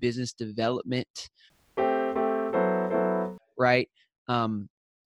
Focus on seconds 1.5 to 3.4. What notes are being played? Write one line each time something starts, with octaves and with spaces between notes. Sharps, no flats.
A3 C4 G4
A3 C4 G4
F#3 B3 E4 A4 C5
F#3 B3 E4 A4 C5